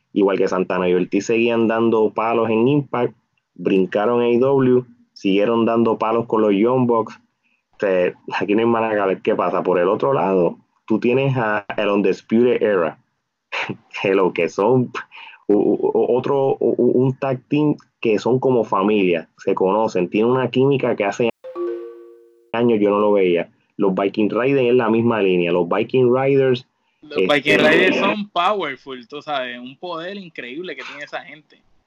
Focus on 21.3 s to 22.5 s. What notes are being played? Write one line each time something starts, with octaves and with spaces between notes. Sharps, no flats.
C5
F4
A#4